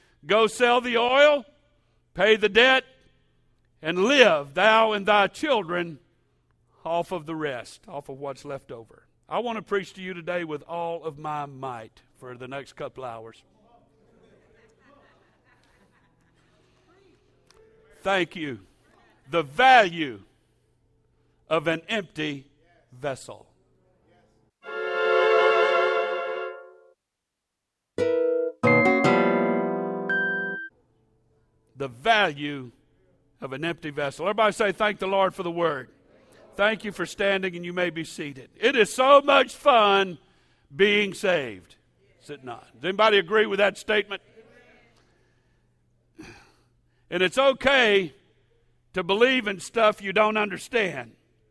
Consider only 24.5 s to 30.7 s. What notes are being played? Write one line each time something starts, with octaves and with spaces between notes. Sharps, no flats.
F#4 A4 C5 C#5 F5
E4 A#4 B4
B2 D#3 A#3 C#5 C7
C#4 F#4
F3 G3 B3 E4
G6